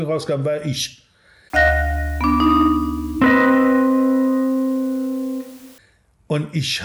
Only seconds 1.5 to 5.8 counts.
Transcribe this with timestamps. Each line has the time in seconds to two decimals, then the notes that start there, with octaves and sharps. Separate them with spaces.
1.53 D2 D#5 F5 F#6 A#6
2.21 B3 D4
2.40 D#4
3.22 C4 B4 D#5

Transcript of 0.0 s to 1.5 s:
rauskam, war ich.